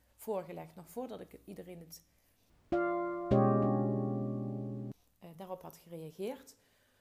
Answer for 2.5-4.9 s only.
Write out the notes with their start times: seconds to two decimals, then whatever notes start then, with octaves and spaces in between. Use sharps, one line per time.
2.72 F4 D5 F5
3.31 B2 G#3 C#4 G4 C#5 D#5
3.62 D4